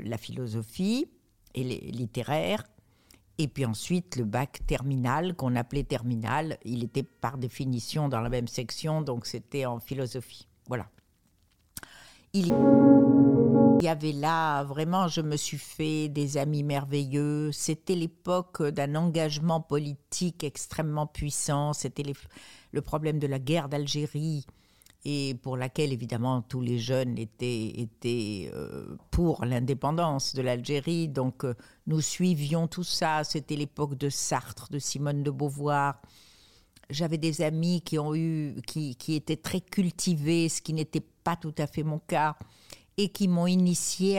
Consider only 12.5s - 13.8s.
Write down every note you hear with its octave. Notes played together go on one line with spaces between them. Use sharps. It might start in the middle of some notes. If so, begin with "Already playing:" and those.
Already playing: C#3 A#3 C#4
C#4
C#4
C#4
C#3
A#3
C#4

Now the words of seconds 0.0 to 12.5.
la philosophie et les littéraires. Et puis ensuite, le bac terminal, qu'on appelait terminal, il était par définition dans la même section, donc c'était en philosophie. Voilà il